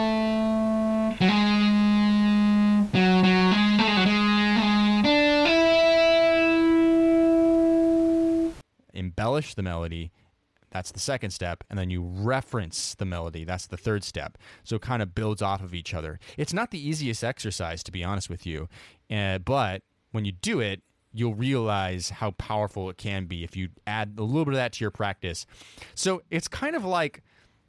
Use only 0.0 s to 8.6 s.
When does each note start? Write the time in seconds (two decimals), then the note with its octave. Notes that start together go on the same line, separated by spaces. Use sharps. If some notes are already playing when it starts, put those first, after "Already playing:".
Already playing: A3
1.21 F#3
1.28 G#3
2.95 F#3
3.23 F#3
3.51 G#3
3.79 A3
3.87 G#3
3.97 F#3
4.06 G#3
4.56 A3
4.62 G#3
5.04 D4
5.45 E4